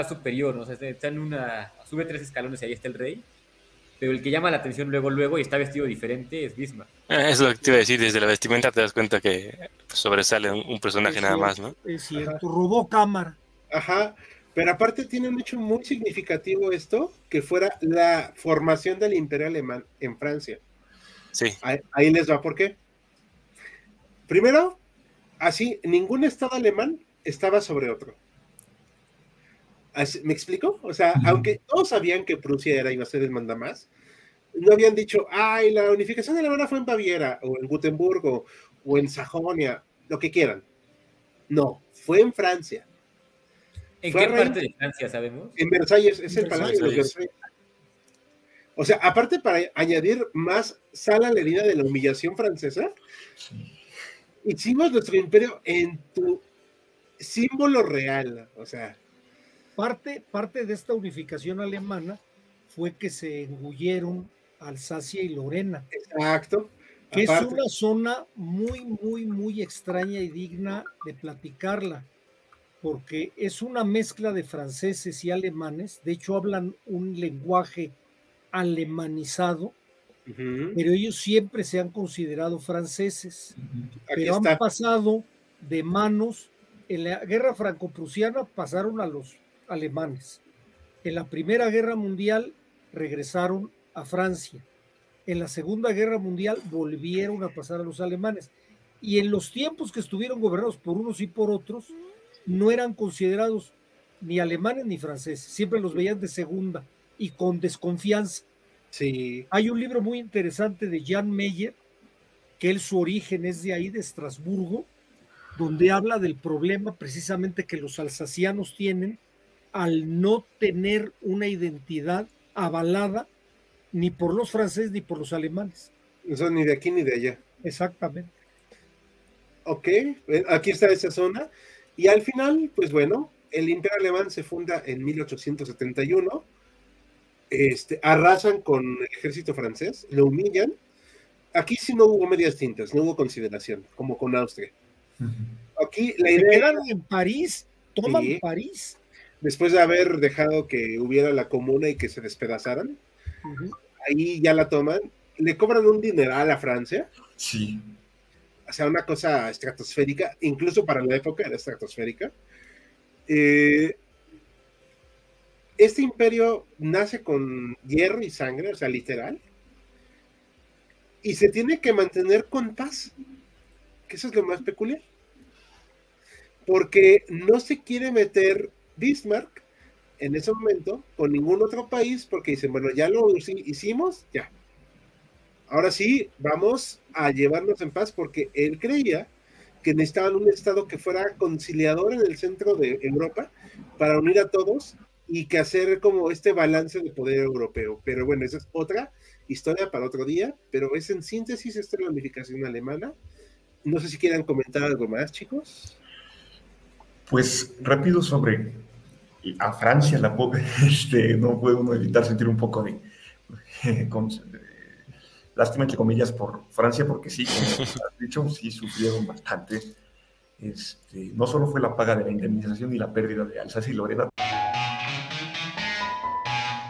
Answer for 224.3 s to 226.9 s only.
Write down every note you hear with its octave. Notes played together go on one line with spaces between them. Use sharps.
A2 F#5
G#5
F#5
B2
C#3
D#3
E3
G#3 A5
B5
B5
B2 G#5